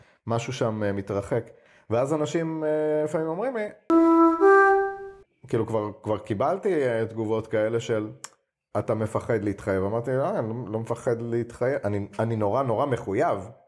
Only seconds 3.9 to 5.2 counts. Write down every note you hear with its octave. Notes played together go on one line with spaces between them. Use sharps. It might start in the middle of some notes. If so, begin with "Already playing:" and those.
Already playing: E4
G4